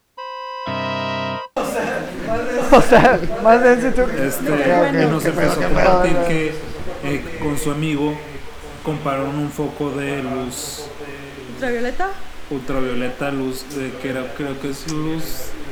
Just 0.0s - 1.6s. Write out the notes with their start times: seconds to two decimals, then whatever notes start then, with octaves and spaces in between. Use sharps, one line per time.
0.18 C5 B5
0.67 G2 C3 A#4 D#5 E5